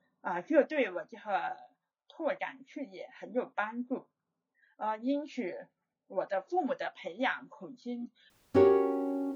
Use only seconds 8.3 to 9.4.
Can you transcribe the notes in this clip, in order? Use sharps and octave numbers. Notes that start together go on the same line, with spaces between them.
C#4 D4 F#4 G4 A#4 C#5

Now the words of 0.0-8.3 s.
啊，这对我这个拓展视野很有帮助啊，因此我的父母的培养苦心